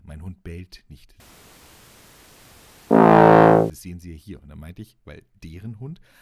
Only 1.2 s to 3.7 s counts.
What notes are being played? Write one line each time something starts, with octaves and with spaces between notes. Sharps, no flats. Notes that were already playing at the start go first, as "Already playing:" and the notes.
A1